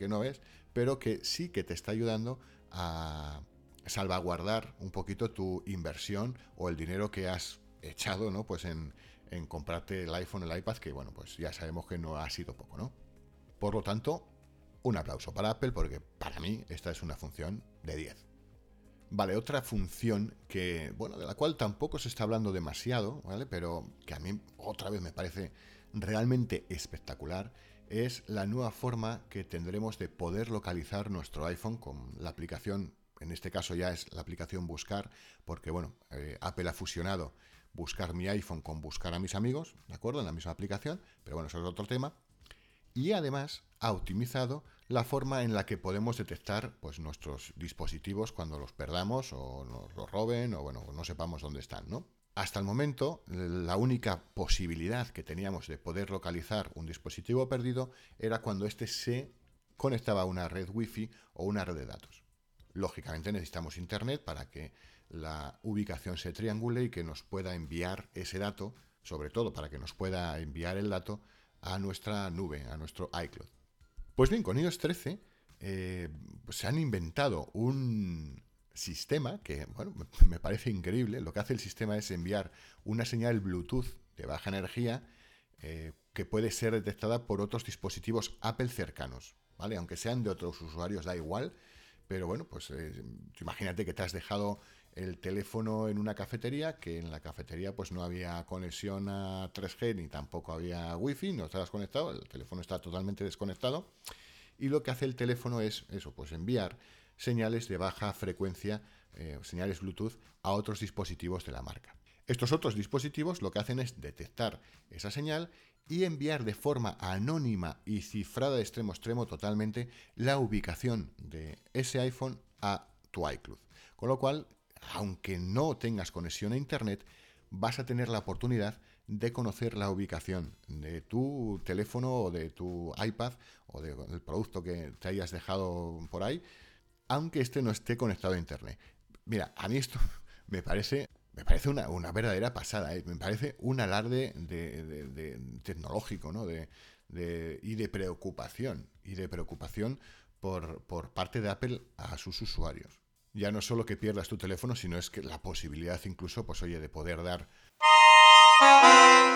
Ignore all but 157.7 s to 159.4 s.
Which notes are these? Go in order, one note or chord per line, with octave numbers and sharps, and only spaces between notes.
D#5 A#5 C6
C#4
C4 F4 B4